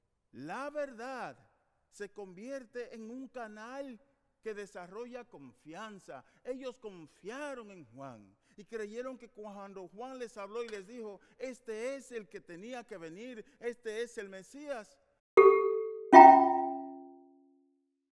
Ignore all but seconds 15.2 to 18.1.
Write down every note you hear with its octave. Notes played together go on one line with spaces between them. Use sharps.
G4 A4
C#4 F4 E5 G5 A#5